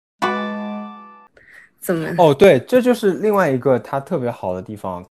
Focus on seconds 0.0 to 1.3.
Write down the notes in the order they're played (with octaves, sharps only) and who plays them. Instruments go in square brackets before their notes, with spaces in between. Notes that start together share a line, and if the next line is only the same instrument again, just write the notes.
[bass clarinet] G#3 [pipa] F#4 B4 [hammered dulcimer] A5 D6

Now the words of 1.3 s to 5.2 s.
怎么？哦，对，这就是另外一个他特别好的地方。